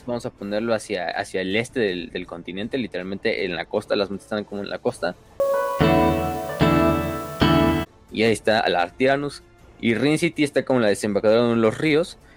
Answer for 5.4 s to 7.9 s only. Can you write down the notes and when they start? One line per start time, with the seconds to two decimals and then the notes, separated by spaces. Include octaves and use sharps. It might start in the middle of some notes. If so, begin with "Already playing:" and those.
Already playing: C#5
5.54 B4
5.80 E2 D3 A3 E4 F#5
6.49 D5
6.61 E2 D3 A3 E4 E5
7.41 E2 D3 A3 E4 E5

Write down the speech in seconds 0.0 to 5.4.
Vamos a ponerlo hacia, hacia el este del, continente, literalmente en la costa. Las montañas están como en la costa.